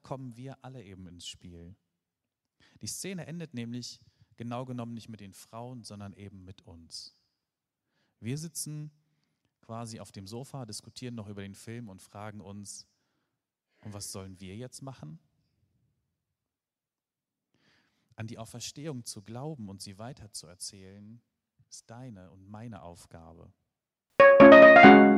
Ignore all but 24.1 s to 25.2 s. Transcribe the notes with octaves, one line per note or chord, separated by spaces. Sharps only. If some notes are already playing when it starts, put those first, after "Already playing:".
C#5
A3 C#4 F4 C#5
D#5
D#5
F5
G#3 C#4 F#4 F#5